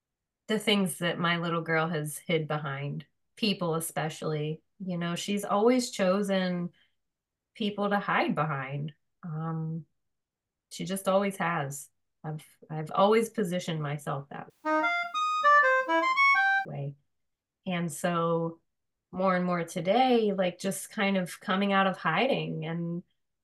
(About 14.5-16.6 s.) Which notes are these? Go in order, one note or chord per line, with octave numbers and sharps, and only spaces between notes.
D#4
F5
D#6
D5
C5
E4
C6
C#6
G5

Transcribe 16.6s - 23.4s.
way and so more and more today, like just kind of coming out of hiding. And